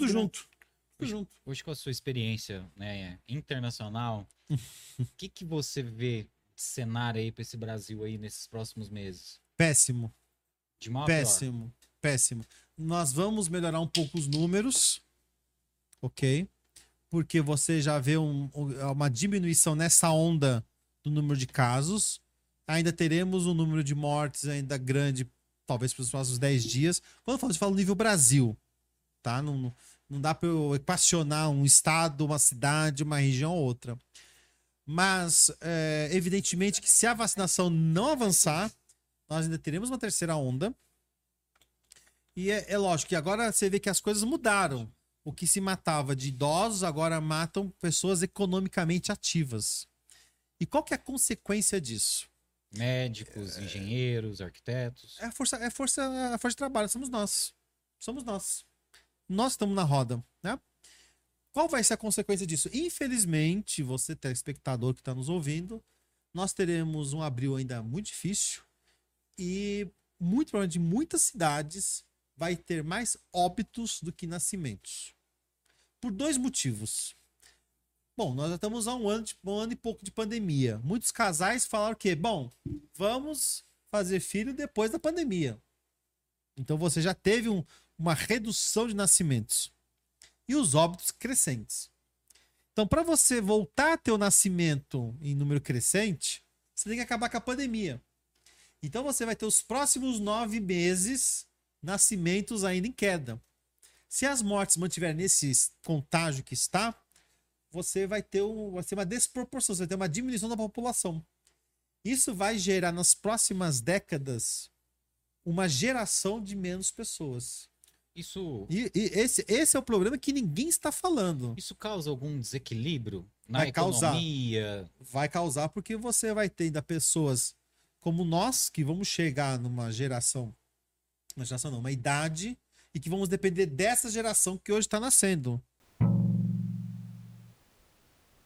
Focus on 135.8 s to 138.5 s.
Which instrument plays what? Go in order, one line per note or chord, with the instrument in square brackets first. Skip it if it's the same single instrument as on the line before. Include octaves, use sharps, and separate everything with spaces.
[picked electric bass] A#2 E3 F#3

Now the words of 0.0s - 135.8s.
Tudo que não- junto. Tudo junto. Hoje com a sua experiência né, internacional, o que, que você vê de cenário aí pra esse Brasil aí nesses próximos meses? Péssimo. De mal a pior? Péssimo. Nós vamos melhorar um pouco os números. Ok? Porque você já vê um- um- uma diminuição nessa onda do número de casos. Ainda teremos um número de mortes ainda grande, talvez para os próximos 10 dias. Quando eu falo, eu falo nível Brasil. Tá? Não- Não dá para eu equacionar um estado, uma cidade, uma região ou outra. Mas, é, evidentemente, que se a vacinação não avançar, nós ainda teremos uma terceira onda. E é, é lógico que agora você vê que as coisas mudaram. O que se matava de idosos agora matam pessoas economicamente ativas. E qual que é a consequência disso? Médicos, engenheiros, arquitetos. É a força, é a força, a força de trabalho, somos nós. Somos nós. Nós estamos na roda, né? Qual vai ser a consequência disso? Infelizmente, você telespectador que está nos ouvindo, nós teremos um abril ainda muito difícil e muito provavelmente muitas cidades vai ter mais óbitos do que nascimentos. Por dois motivos. Bom, nós já estamos há um ano, um ano e pouco de pandemia. Muitos casais falaram que, bom, vamos fazer filho depois da pandemia. Então você já teve um, uma redução de nascimentos e os óbitos crescentes. Então, para você voltar a ter o nascimento em número crescente, você tem que acabar com a pandemia. Então, você vai ter os próximos nove meses nascimentos ainda em queda. Se as mortes mantiverem nesse contágio que está, você vai ter, um, vai ter uma desproporção, você vai ter uma diminuição da população. Isso vai gerar nas próximas décadas uma geração de menos pessoas. Isso, E, e esse, esse é o problema que ninguém está falando. isso causa algum desequilíbrio na Vai causar. economia? Vai causar porque você vai ter ainda pessoas como nós que vamos chegar numa geração, uma geração não, uma idade e que vamos depender dessa geração que hoje está nascendo